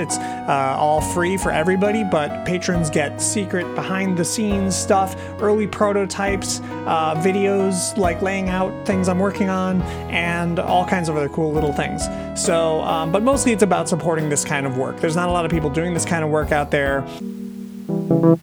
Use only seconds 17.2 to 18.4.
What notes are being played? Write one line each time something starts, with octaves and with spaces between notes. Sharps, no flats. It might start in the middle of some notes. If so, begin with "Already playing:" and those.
Already playing: G3 A#3
E3 G3
C#3 E3
E3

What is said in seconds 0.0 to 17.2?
It's uh, all free for everybody, but patrons get secret behind the scenes stuff, early prototypes, uh, videos like laying out things I'm working on, and all kinds of other cool little things. So, um, but mostly it's about supporting doing this kind of work. There's not a lot of people doing this kind of work out there